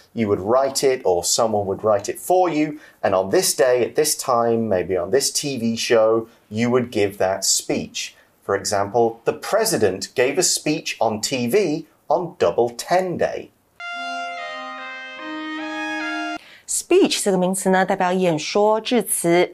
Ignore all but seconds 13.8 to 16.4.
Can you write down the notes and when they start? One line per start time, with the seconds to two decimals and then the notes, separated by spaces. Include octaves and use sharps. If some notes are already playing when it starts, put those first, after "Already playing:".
Already playing: F5
13.97 C4
14.38 D#5
14.78 C5
15.19 D#4 D#5
15.60 G#5
16.01 F5